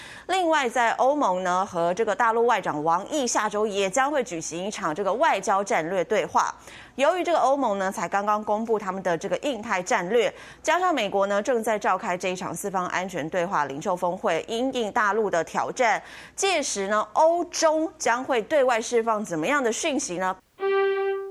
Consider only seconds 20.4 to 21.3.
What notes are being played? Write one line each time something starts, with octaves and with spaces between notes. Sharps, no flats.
G4